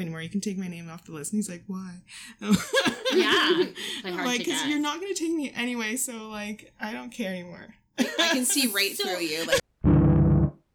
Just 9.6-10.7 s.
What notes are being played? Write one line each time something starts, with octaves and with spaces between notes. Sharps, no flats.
C#2 G2 D3 E3